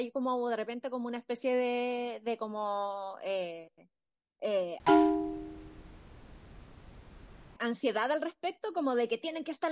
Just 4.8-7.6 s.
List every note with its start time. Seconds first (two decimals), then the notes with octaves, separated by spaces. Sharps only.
4.87 D#4 G4 F5 G#5 B5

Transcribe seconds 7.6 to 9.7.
ansiedad al respecto, como de que tienen que estar